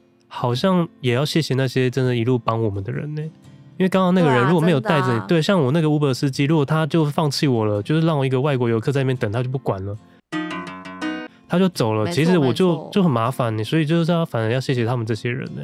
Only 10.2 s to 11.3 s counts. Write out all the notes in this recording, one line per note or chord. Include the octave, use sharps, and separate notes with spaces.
F3 D#4
F#2
F#2
F#2
B3 D#4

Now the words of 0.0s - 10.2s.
好像也要谢谢那些真的一路帮我们的人呢，因为刚刚那个人如果没有带着你，对，啊、对，像我那个 Uber 司机，如果他就放弃我了，就是让我一个外国游客在那边等，他就不管了。